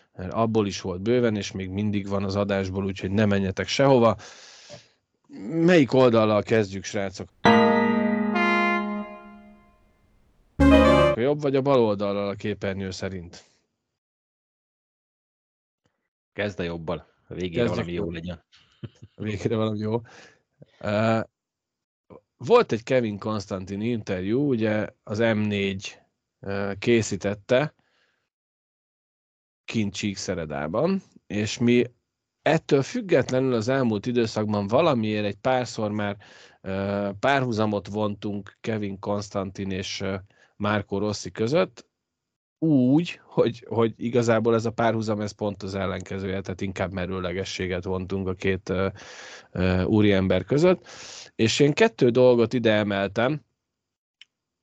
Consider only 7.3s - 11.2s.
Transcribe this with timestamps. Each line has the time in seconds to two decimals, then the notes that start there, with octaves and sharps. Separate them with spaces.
7.45 A2 G#3 A#3 D#5 A#5 B6
8.35 F4
10.59 D2 C#4 C5
10.72 E3 B4 D#5
10.85 F3 D#4 D5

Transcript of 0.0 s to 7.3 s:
mert abból is volt bőven, és még mindig van az adásból, úgyhogy ne menjetek sehova. Melyik oldallal kezdjük, srácok?